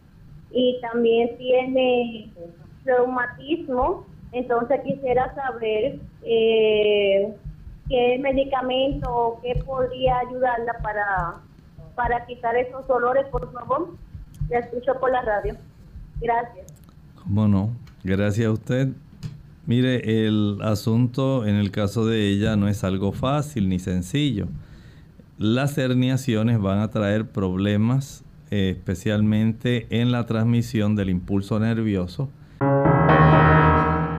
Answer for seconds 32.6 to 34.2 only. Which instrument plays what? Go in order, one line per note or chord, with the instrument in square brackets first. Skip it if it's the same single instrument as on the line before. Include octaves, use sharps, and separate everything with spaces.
[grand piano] C#3
E1
D#2
E1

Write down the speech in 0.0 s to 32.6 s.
y también tiene reumatismo. Entonces quisiera saber eh, qué medicamento o qué podría ayudarla para, para quitar esos dolores, por favor. Escucho por la radio. Gracias. ¿Cómo no? Gracias a usted. Mire, el asunto en el caso de ella no es algo fácil ni sencillo. Las herniaciones van a traer problemas eh, especialmente en la transmisión del impulso nervioso